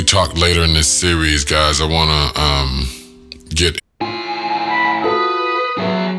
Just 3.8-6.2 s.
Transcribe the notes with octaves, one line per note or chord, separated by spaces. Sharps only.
A2 F4 G#5
B5
F4 F#4 A4 B4 D#6
F#3 G#4 B4 E5